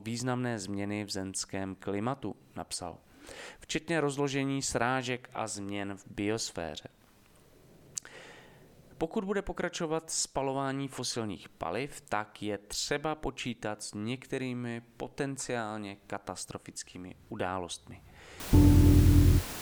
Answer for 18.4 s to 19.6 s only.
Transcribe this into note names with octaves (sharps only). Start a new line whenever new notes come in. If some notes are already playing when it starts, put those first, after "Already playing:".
E1 F#2 D4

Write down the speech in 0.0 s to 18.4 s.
významné změny v zemském klimatu, napsal, včetně rozložení srážek a změn v biosféře. Pokud bude pokračovat spalování fosilních paliv, tak je třeba počítat s některými potenciálně katastrofickými událostmi.